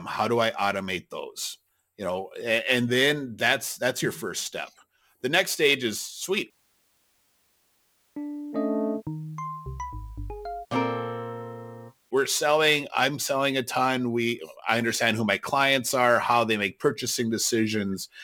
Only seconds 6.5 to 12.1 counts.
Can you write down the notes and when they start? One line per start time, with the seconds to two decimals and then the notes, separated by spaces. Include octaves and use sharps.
8.16 D4
8.54 A3 C#4 D4 D#5
9.07 D#3
9.38 C6
9.66 C2
9.80 B5
9.93 G#1
10.18 G1
10.30 G#4
10.45 F5
10.71 A#2 C4 D#4 A4 A#4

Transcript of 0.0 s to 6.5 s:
How do I automate those? You know, and then that's that's your first step. The next stage is sweet.